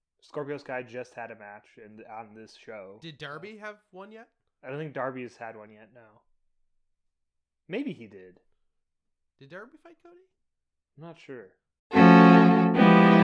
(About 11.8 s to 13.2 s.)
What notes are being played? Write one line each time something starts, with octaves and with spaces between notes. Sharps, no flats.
F3 A3 C#4 F#4 A4
F3 G#3 B3 E4 G4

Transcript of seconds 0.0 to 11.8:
Scorpio Sky just had a match in, on this show. Did Darby have one yet? I don't think Darby's had one yet. No. Maybe he did. Did Darby fight Cody? I'm not sure.